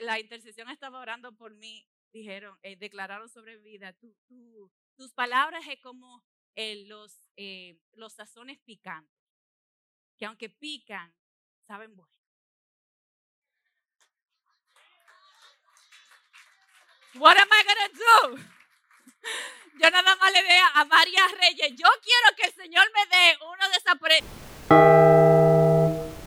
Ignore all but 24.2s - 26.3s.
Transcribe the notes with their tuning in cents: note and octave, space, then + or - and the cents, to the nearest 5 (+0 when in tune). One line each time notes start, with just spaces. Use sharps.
D#3 +25 G#4 -40 E5 +0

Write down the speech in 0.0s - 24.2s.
la intercesión estaba orando por mí, dijeron, eh, declararon sobre vida, tus palabras es como eh, los, eh, los sazones picantes, que aunque pican, saben bueno. What am I gonna do? Yo nada más le veo a María Reyes. Yo quiero que el Señor me dé uno de esas